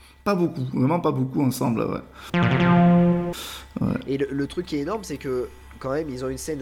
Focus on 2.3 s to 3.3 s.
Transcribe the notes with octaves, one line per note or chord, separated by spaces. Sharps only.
F3
A#2
C3
F3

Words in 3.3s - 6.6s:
Ouais. Et le, le truc qui est énorme, c'est que quand même, ils ont une scène